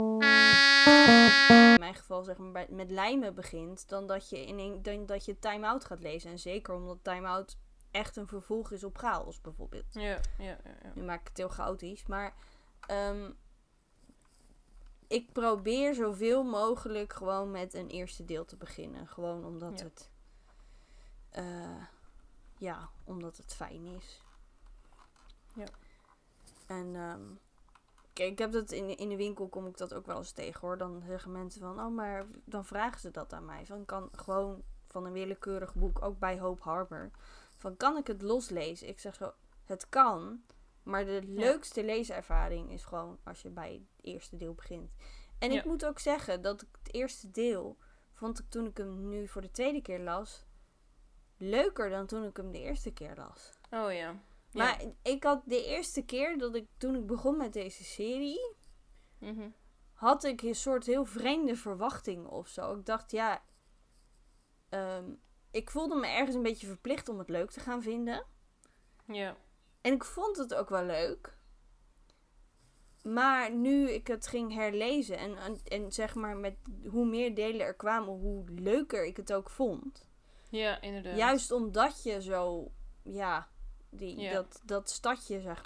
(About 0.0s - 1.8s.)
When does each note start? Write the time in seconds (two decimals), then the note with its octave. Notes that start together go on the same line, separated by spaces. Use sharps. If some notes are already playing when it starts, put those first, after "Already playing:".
Already playing: A3
0.23 C#4
0.87 D4
1.08 A#3
1.50 A#3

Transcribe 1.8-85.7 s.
mijn geval zeg maar, bij, met lijmen begint, dan dat je, in een, dan dat je Time Out gaat lezen. En zeker omdat Time Out echt een vervolg is op chaos bijvoorbeeld. ja, ja, ja, ja. Nu maak ik het heel chaotisch. Maar ehm, ik probeer zoveel mogelijk gewoon met een eerste deel te beginnen. Gewoon omdat Ja. het. eh, ja, omdat het fijn is. Ja. En ehm, kijk, ik heb dat in, in de winkel kom ik dat ook wel eens tegen hoor. Dan zeggen mensen van, oh, maar dan vragen ze dat aan mij. Van kan gewoon van een willekeurig boek, ook bij Hope Harbor. Van kan ik het loslezen? Ik zeg zo, het kan. Maar de leukste leeservaring is gewoon als je bij het eerste deel begint. En ik moet ook zeggen dat ik het eerste deel vond ik toen ik hem nu voor de tweede keer las leuker dan toen ik hem de eerste keer las. Oh ja. Maar ik had de eerste keer dat ik toen ik begon met deze serie Mhm. had ik een soort heel vreemde verwachting of zo. Ik dacht ja, ehm, ik voelde me ergens een beetje verplicht om het leuk te gaan vinden. Ja. En ik vond het ook wel leuk. Maar nu ik het ging herlezen en, en, en zeg maar met hoe meer delen er kwamen, hoe leuker ik het ook vond. Ja, inderdaad. Juist omdat je zo, ja, die, Ja. Dat, dat stadje zeg